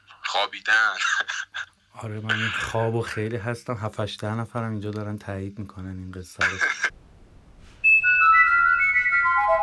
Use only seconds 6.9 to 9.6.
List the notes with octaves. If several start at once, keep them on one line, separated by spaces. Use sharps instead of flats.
E7
F#6
E6
B6
F6
F#6
C#7
B6
F6
C6
G#5
E5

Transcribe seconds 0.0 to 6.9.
خوابیدن. آره من این خواب و خیلی هستم. هفت نفرم اینجا دارن تایید می‌کنن این قصه رو.